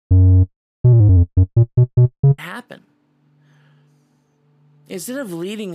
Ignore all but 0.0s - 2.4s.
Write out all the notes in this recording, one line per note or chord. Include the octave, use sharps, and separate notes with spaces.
F#2
B2
A#2
G#2
F#2
F2
F#2
A#2
B2
B2
C#3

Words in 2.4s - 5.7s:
happen. Instead of leading